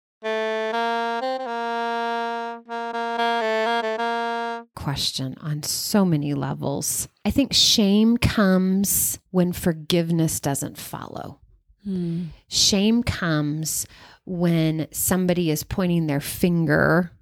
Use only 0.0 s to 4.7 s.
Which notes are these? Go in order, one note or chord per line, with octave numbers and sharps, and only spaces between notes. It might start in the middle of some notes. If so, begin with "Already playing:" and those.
A3
A#3
C4
C4
A#3
A#3
A#3
A#3
A3
A#3
A3
A#3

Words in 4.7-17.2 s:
question on so many levels. I think shame comes when forgiveness doesn't follow. Hmm. Shame comes when somebody is pointing their finger